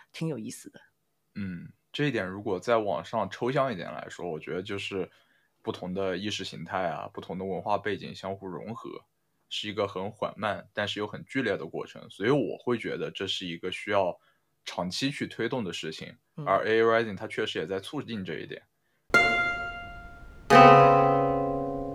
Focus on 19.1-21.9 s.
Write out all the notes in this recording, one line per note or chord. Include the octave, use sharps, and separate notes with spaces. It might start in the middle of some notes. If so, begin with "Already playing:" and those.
F5
C#3 B3 C4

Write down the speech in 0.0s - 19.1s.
挺有意思的。嗯，这一点如果在网上抽象一点来说，我觉得就是不同的意识形态啊，不同的文化背景相互融合，是一个很缓慢但是又很剧烈的过程，所以我会觉得这是一个需要。长期去推动的事情，而 A Rising 它确实也在促进这一点，